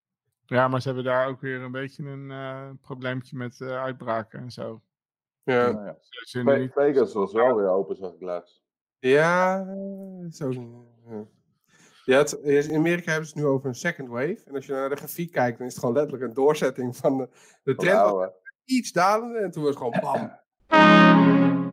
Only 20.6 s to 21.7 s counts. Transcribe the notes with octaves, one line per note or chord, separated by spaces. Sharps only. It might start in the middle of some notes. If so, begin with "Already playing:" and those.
C3 F3 G#3 C#4 D#4